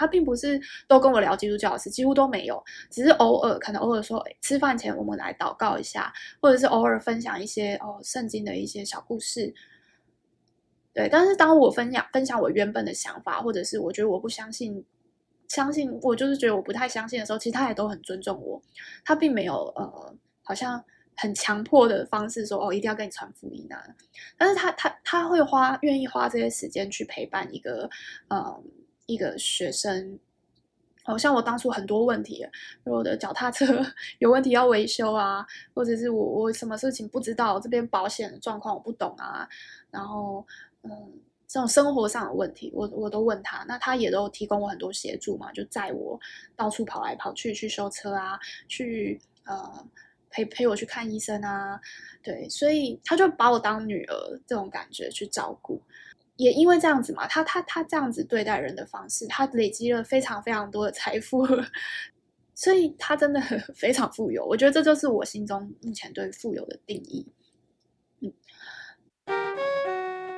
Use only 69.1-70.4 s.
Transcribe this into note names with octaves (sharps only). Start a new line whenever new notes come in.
G4 A#4
C#5
F#4